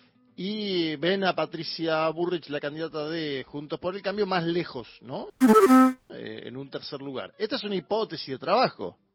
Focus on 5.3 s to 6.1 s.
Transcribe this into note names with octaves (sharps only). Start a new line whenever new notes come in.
C4
A3
A4
G4
C4